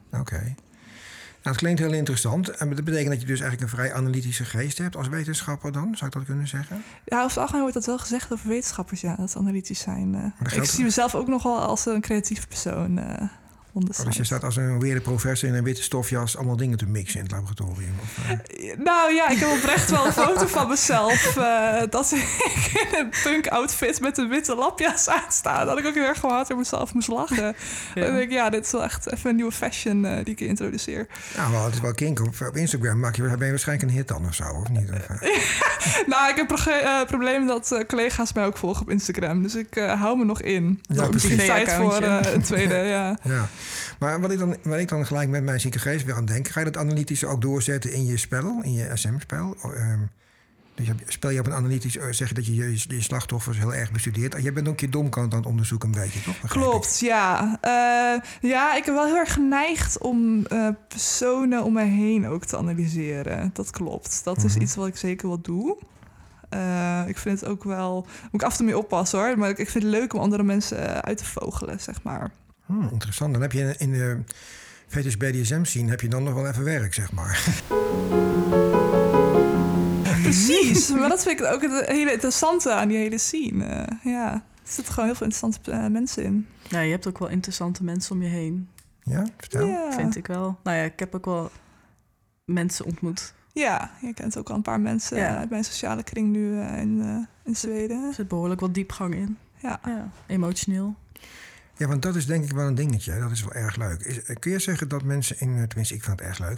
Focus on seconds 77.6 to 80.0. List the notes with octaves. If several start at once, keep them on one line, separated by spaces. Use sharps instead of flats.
A3 G#4 B4
F#2
F#2 F4 G#4
F3
F3 A4 C#5
G#3 G#4 B4
F2 A4 C#5
C#3 G#4 B4
G#3 F4 G#4
F2
F2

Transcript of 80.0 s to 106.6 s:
Precies, maar dat vind ik ook het hele interessante aan die hele scene. Eh, ja, er zitten gewoon heel veel interessante eh, mensen in. Ja, je hebt ook wel interessante mensen om je heen, Ja, vertel. Ja. vind ik wel. Nou ja, ik heb ook wel mensen ontmoet. Ja, je kent ook al een paar mensen Ja. uit mijn sociale kring nu eh, in, eh, in Zweden. Er zit behoorlijk wat diepgang in. Ja. Ja, emotioneel. Ja, want dat is denk ik wel een dingetje. Dat is wel erg leuk. Is, eh, kun je zeggen dat mensen in... eh, Tenminste, ik vind het erg leuk.